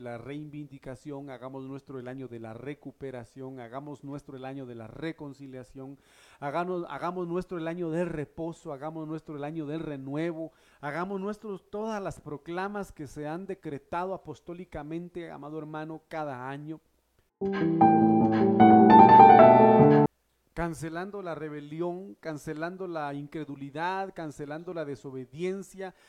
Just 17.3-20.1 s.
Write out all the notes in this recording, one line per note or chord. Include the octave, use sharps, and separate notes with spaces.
G3
E3
A2 G5
A2
A2
G3
A2 F#5
F#5
G3
A5
B2 G5
A5
A3 G5
F#5
B2 E5
A3
D3